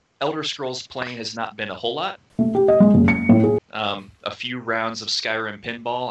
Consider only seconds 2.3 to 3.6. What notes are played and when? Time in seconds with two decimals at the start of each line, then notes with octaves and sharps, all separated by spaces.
2.39 A3
2.55 G4
2.68 D#5
2.80 G#3
2.94 F#1
3.08 C#7
3.29 A2
3.44 G#4